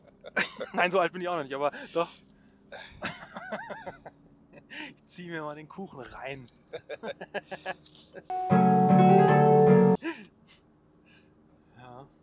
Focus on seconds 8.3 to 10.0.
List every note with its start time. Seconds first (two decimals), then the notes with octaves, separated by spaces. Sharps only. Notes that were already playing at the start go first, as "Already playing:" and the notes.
Already playing: F#4
8.50 C#3 F#3 A3 C#4
8.89 D3 F#3 A3 C4
8.98 F#4
9.09 G4
9.18 G#4
9.27 D3 F#3 A3 C4 A4
9.66 C#3 F#3 A#3 D4